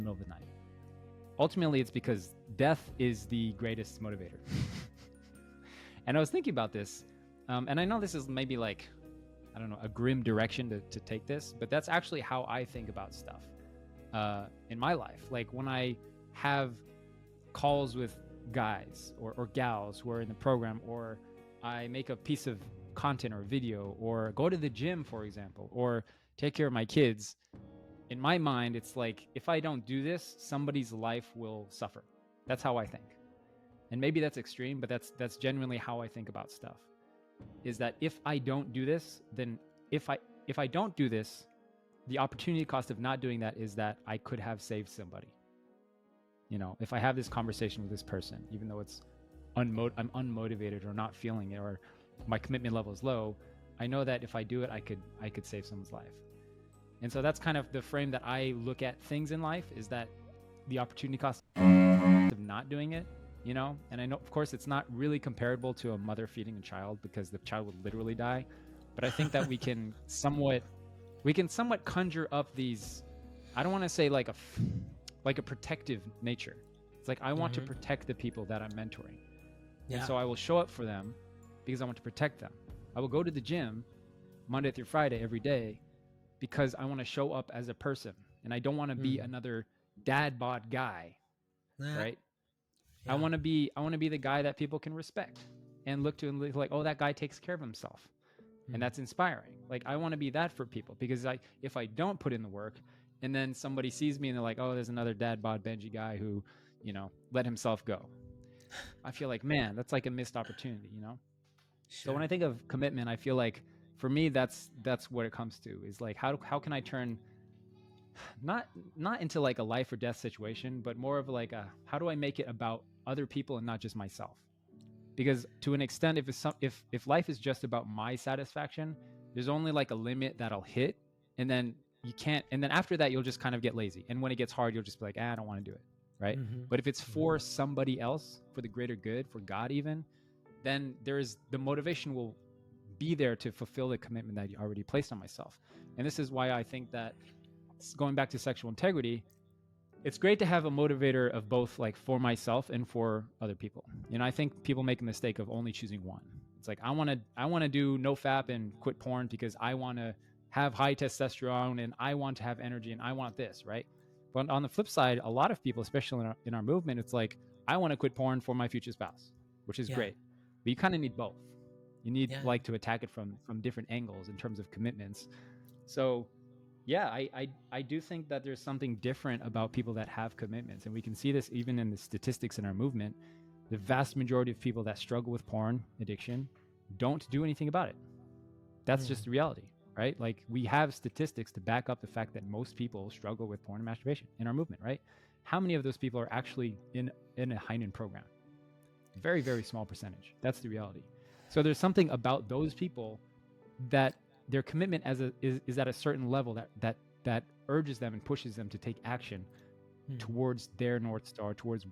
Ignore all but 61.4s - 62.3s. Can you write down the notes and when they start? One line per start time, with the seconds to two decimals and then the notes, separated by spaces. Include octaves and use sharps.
61.57 F#2
61.98 F#2